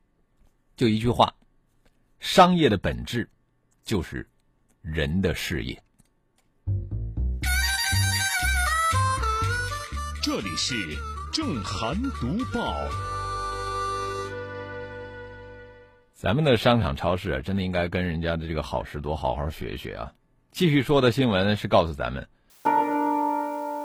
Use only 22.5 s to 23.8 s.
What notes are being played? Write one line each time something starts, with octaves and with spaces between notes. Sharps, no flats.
D4 A#4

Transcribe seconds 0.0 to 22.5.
就一句话，商业的本质就是人的事业。这里是正涵读报。咱们的商场超市啊，真的应该跟人家的这个好事多好好学一学啊！继续说的新闻是告诉咱们，